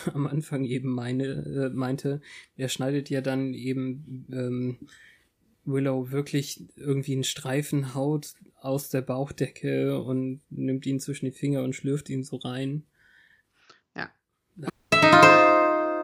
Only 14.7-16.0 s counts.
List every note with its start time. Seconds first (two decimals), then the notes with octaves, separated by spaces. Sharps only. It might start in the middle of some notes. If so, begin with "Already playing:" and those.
14.92 E5
15.02 D#4
15.12 F4
15.22 C5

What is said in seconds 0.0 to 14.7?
am Anfang eben meine, äh, meinte. Er schneidet ja dann eben ähm, Willow wirklich irgendwie einen Streifen Haut aus der Bauchdecke und nimmt ihn zwischen die Finger und schlürft ihn so rein. Ja.